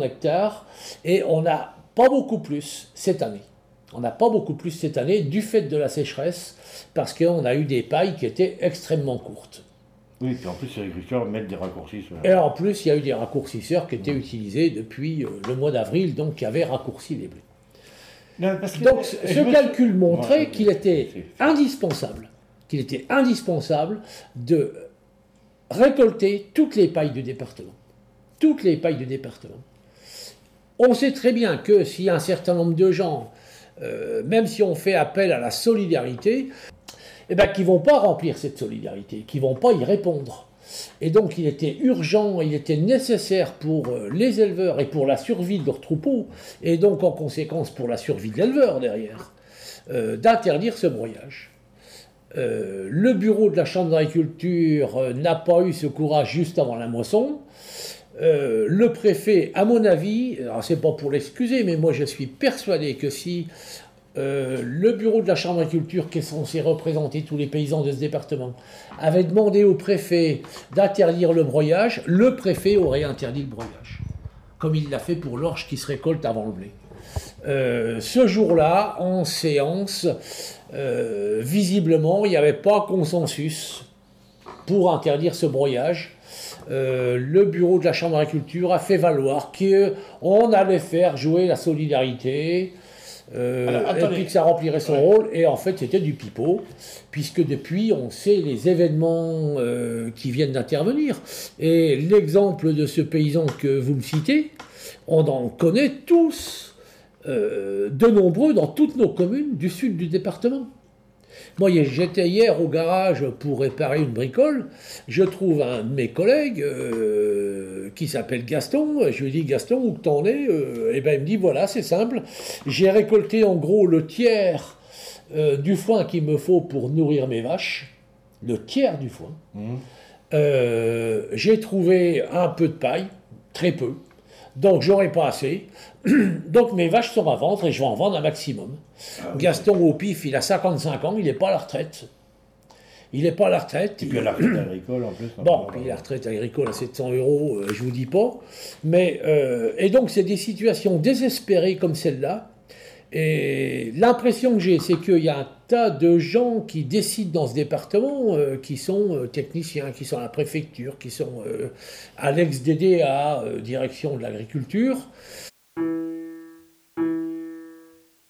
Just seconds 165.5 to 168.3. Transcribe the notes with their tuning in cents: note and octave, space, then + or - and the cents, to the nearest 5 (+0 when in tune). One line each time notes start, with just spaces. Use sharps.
E3 -10
E3 -15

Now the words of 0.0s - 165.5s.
hectares, et on n'a pas beaucoup plus cette année. On n'a pas beaucoup plus cette année du fait de la sécheresse, parce qu'on a eu des pailles qui étaient extrêmement courtes. Oui, puis en plus, les agriculteurs mettent des raccourcis. sur- Et en plus, il y a eu des raccourcisseurs qui étaient utilisés depuis euh, le mois d'avril, donc qui avaient raccourci les blés. Non, parce que- Donc ce me- calcul montrait Ouais, qu'il était indispensable, qu'il était indispensable de récolter toutes les pailles du département. Toutes les pailles du département. On sait très bien que si un certain nombre de gens, euh, même si on fait appel à la solidarité, eh ben, qui vont pas remplir cette solidarité, qui vont pas y répondre. Et donc il était urgent, il était nécessaire pour euh, les éleveurs et pour la survie de leurs troupeaux, et donc en conséquence pour la survie de l'éleveur derrière, euh, d'interdire ce broyage. Le bureau de la Chambre d'agriculture n'a pas eu ce courage juste avant la moisson. Euh, le préfet, à mon avis, alors c'est pas pour l'excuser, mais moi je suis persuadé que si euh, le bureau de la Chambre d'agriculture, qui est censé représenter tous les paysans de ce département, avait demandé au préfet d'interdire le broyage, le préfet aurait interdit le broyage, comme il l'a fait pour l'orge qui se récolte avant le blé. Euh, ce jour-là, en séance, visiblement, il n'y avait pas consensus pour interdire ce broyage. Euh, le bureau de la Chambre d'agriculture a fait valoir qu'on allait faire jouer la solidarité, euh, Alors, et puis que ça remplirait son rôle, et en fait c'était du pipeau, puisque depuis on sait les événements euh, qui viennent d'intervenir. Et l'exemple de ce paysan que vous me citez, on en connaît tous, de nombreux dans toutes nos communes du sud du département. Moi, j'étais hier au garage pour réparer une bricole. Je trouve un de mes collègues euh, qui s'appelle Gaston. Je lui dis Gaston, où que t'en es Et ben il me dit voilà, c'est simple. J'ai récolté en gros le tiers euh, du foin qu'il me faut pour nourrir mes vaches. Le tiers du foin. Euh, J'ai trouvé un peu de paille, très peu. Donc j'aurai pas assez. Donc mes vaches sont à vendre et je vais en vendre un maximum. Gaston au pif, il a 55 ans, il n'est pas à la retraite. Il n'est pas à la retraite. Et puis à la retraite agricole en plus. Bon, puis la retraite agricole à 700 euros, euh, je vous dis pas. Mais, euh, et donc, c'est des situations désespérées comme celle-là. Et l'impression que j'ai, c'est qu'il y a un tas de gens qui décident dans ce département, euh, qui sont euh, techniciens, qui sont à la préfecture, qui sont euh, à l'ex-DDA, direction de l'agriculture,